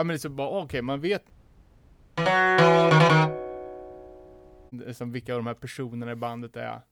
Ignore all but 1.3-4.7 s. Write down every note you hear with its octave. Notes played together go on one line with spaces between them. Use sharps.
E3
F#3
E3
D#3
E3
D#3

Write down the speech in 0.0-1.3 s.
men liksom bara, okej, man vet